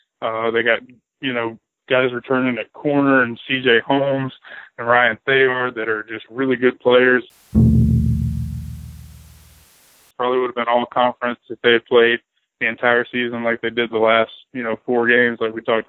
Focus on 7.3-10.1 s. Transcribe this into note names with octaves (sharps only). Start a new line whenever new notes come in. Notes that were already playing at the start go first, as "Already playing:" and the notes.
A#1 D#2 B2 A3